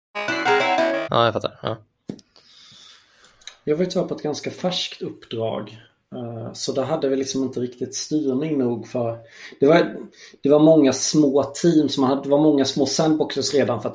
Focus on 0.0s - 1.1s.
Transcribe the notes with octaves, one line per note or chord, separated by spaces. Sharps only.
G#3
F#2 E4 F#6 C7
G#3 C4 A#4 F#5 A#5
E4 C#5
B2 C#4 E4
D#3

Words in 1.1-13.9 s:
Ja, jag fattar. Ja. Jag var ju tyvärr på ett ganska färskt uppdrag. Eh, Så där hade vi liksom inte riktigt styrning nog för... Det var, det var många små team som hade, det var många små sandboxes redan för att